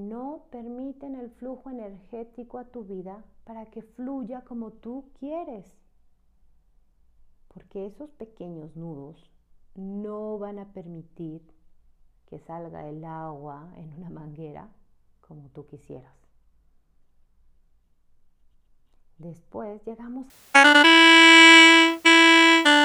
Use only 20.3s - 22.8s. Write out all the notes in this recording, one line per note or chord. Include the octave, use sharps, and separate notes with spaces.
C#4
D4
D4
E4
E4
D4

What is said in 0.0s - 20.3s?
no permiten el flujo energético a tu vida para que fluya como tú quieres. Porque esos pequeños nudos no van a permitir que salga el agua en una manguera como tú quisieras. Después llegamos